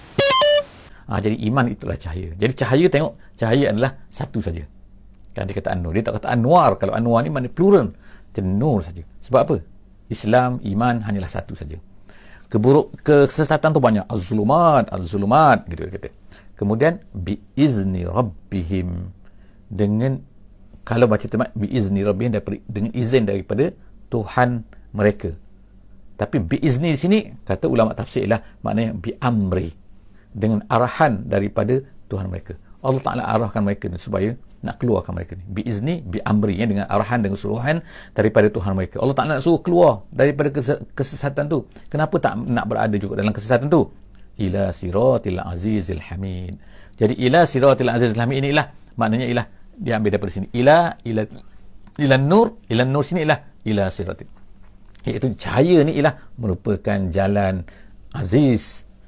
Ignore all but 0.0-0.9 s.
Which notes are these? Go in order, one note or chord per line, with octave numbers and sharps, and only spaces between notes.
C#5
C6
D5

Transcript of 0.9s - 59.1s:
Ha, jadi iman itulah cahaya. Jadi cahaya tengok cahaya adalah satu saja. Kan dia kata anwar. Dia tak kata anwar. Kalau anwar ni mana plural? Jadi nur saja. Sebab apa? Islam iman hanyalah satu saja. Keburuk kesesatan tu banyak. Az-zulumat az-zulumat gitu dia kata. Kemudian biizni rabbihim. Dengan kalau baca tu biizni rabbihim dengan izin daripada Tuhan mereka tapi biizni di sini kata ulama tafsir ialah maknanya biamri. Dengan arahan daripada Tuhan mereka. Allah Ta'ala arahkan mereka ni supaya nak keluarkan mereka ni. Biizni biamri ya, dengan arahan dengan suruhan daripada Tuhan mereka. Allah Ta'ala nak suruh keluar daripada kesesatan tu. Kenapa tak nak berada juga dalam kesesatan tu? Ila siratil azizil hamid. Jadi ila siratil azizil hamid inilah maknanya ialah dia ambil daripada sini. Ila ila ila nur ila nur sini ialah ila siratil iaitu cahaya ni ialah merupakan jalan aziz